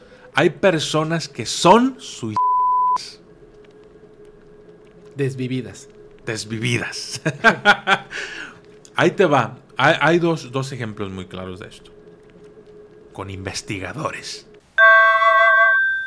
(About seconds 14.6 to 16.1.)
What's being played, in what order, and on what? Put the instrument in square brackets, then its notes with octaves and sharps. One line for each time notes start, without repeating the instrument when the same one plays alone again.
[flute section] E5 C#6 [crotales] G6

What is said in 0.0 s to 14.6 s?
Hay personas que son suicidas. Desvividas. Desvividas. ahí te va. Hay, dos, ejemplos muy claros de esto. Con investigadores.